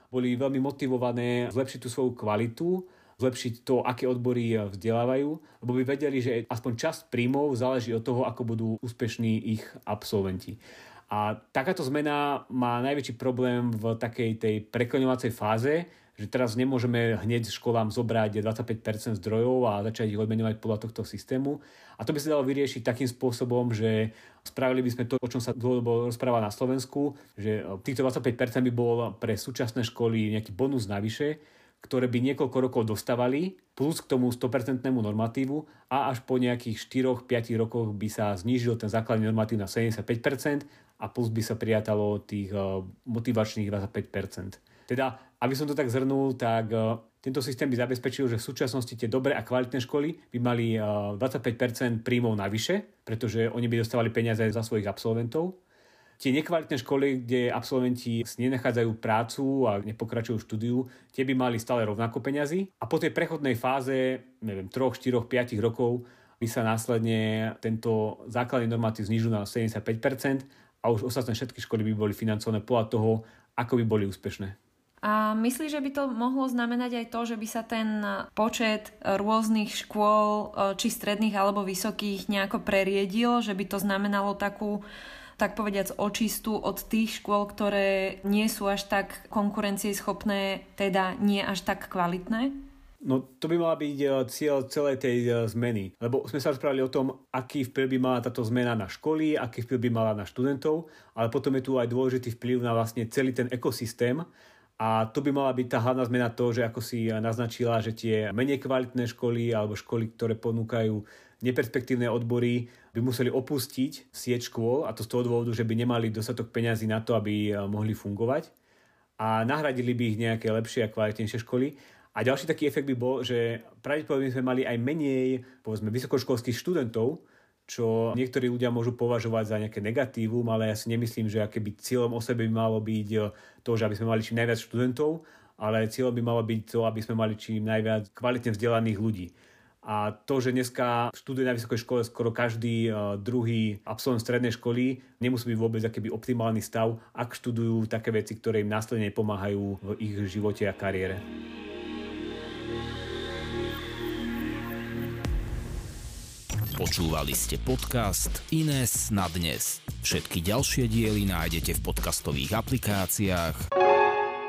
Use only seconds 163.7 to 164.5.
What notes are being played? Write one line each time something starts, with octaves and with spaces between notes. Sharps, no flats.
F#4 G#4 C#5 G#5 A5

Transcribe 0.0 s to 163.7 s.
boli veľmi motivované zlepšiť tú svoju kvalitu zlepšiť to, aké odbory eh, vzdelávajú, lebo by vedeli, že aspoň časť príjmov záleží od toho, ako budú úspešní ich absolventi. A takáto zmena má najväčší problém v takej tej prekloňovacej fáze, že teraz nemôžeme hneď školám zobrať 25% zdrojov a začať ich odmenovať podľa tohto systému. A to by sa dalo vyriešiť takým spôsobom, že spravili by sme to, o čom sa dlhodobo rozpráva na Slovensku, že týchto 25% by bol pre súčasné školy nejaký bonus navyše, ktoré by niekoľko rokov dostávali, plus k tomu 100% normatívu a až po nejakých 4-5 rokoch by sa znížil ten základný normatív na 75% a plus by sa prijatalo tých eh, motivačných 25%. Teda, aby som to tak zhrnul, tak eh, tento systém by zabezpečil, že v súčasnosti tie dobré a kvalitné školy by mali 25% eh, príjmov navyše, pretože oni by dostávali peniaze za svojich absolventov Tie nekvalitné školy, kde absolventi nenachádzajú prácu a nepokračujú štúdiu, tie by mali stále rovnako peňazí. A po tej prechodnej fáze, neviem, 3, 4, 5 rokov by sa následne tento základný normatív znižil na 75% a už ostatné všetky školy by boli financované podľa toho, ako by boli úspešné. A myslíš, že by to mohlo znamenať aj to, že by sa ten počet rôznych škôl, či stredných alebo vysokých, nejako preriedil, že by to znamenalo takú tak povediac očistú od tých škôl, ktoré nie sú až tak konkurencieschopné, teda nie až tak kvalitné? No to by mala byť e, cieľ celej tej e, zmeny. Lebo sme sa rozprávali o tom, aký vplyv by mala táto zmena na školy, aký vplyv by mala na študentov, ale potom je tu aj dôležitý vplyv na vlastne celý ten ekosystém, a to by mala byť tá hlavná zmena to, že ako si naznačila, že tie menej kvalitné školy alebo školy, ktoré ponúkajú neperspektívne odbory, by museli opustiť sieť škôl a to z toho dôvodu, že by nemali dostatok peňazí na to, aby mohli fungovať a nahradili by ich nejaké lepšie a kvalitnejšie školy. A ďalší taký efekt by bol, že pravdepodobne sme mali aj menej povedzme, vysokoškolských študentov, čo niektorí ľudia môžu považovať za nejaké negatívum, ale ja si nemyslím, že aké by cieľom o sebe by malo byť eh, to, že aby sme mali čím najviac študentov, ale cieľom by malo byť to, aby sme mali čím najviac kvalitne vzdelaných ľudí. A to, že dneska študuje na vysokej škole skoro každý uh, druhý absolvent strednej školy, nemusí byť vôbec akýby optimálny stav, ak študujú také veci, ktoré im následne pomáhajú v ich živote a kariére. Počúvali ste podcast Ines na dnes. Všetky ďalšie diely nájdete v podcastových aplikáciách